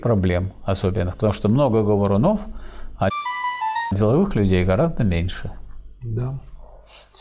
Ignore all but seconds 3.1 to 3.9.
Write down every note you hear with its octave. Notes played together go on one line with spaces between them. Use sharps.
D6
B5
B5
A5
A#5